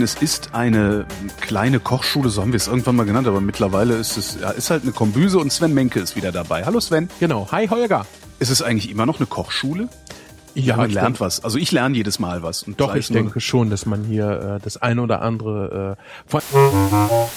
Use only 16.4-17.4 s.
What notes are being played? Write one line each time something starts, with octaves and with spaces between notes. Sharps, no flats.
C#3
G2
G#2
A#2